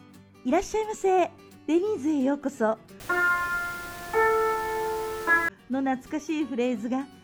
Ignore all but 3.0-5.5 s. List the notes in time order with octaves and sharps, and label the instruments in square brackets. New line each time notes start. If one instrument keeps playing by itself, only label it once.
[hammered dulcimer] F4
A4
E4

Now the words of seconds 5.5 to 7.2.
の懐かしいフレーズが